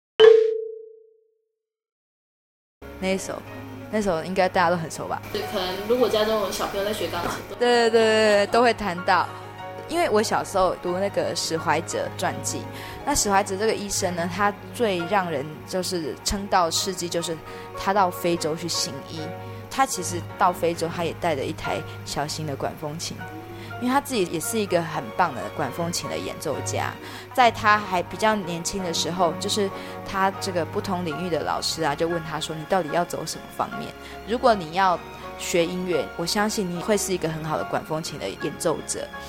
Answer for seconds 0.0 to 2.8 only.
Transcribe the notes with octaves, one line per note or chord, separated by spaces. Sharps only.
A4 A#4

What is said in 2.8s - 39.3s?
那一首。那首应该大家都很熟吧？对，可能如果家中有小朋友在学钢琴，对对对对，都会弹到。因为我小时候读那个史怀哲传记，那史怀哲这个医生呢，他最让人就是称道事迹，就是他到非洲去行医。他其实到非洲，他也带着一台小型的管风琴。因为他自己也是一个很棒的管风琴的演奏家，在他还比较年轻的时候，就是他这个不同领域的老师啊，就问他说：“你到底要走什么方面？如果你要学音乐，我相信你会是一个很好的管风琴的演奏者；